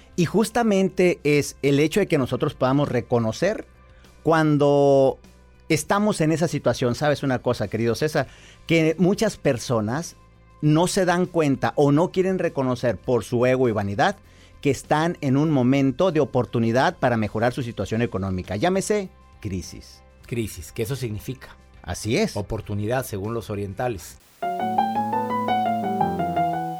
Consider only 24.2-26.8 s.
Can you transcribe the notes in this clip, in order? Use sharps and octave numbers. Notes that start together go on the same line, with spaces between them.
F#3 F5
A2 F#5
A2 G5
A2 G#5
B3 A5
A2 B5
A2 F#5
A2 F5
G3 F#5
F2 G5
E3 F5
E3 F5
F#5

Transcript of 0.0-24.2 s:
Y justamente es el hecho de que nosotros podamos reconocer cuando estamos en esa situación. ¿Sabes una cosa, querido César? Que muchas personas no se dan cuenta o no quieren reconocer por su ego y vanidad que están en un momento de oportunidad para mejorar su situación económica. Llámese crisis. Crisis, que eso significa. Así es. Oportunidad, según los orientales.